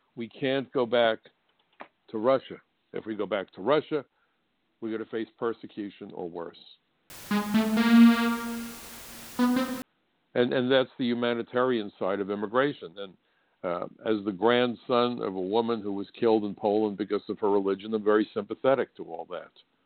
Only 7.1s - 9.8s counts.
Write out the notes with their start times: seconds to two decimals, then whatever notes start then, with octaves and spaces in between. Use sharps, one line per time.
7.31 G#3
7.54 A3
7.77 A#3
9.39 B3
9.56 C4